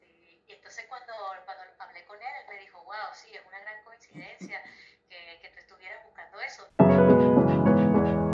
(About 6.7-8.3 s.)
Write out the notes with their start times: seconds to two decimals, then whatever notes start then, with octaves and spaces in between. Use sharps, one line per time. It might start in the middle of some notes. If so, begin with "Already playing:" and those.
6.79 F#2 C#3 F#3 B3 E5
6.89 C#5
6.98 B4
7.08 B2 G#3 B3
7.36 F#2 C#3 E3 G#3
7.65 G#2 E3 B3 C#5
7.94 E2 E3 G#3